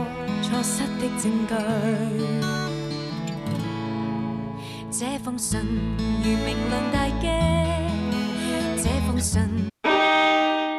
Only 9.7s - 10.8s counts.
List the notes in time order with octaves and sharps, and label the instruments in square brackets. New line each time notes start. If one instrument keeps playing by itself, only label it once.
[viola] D#4 G4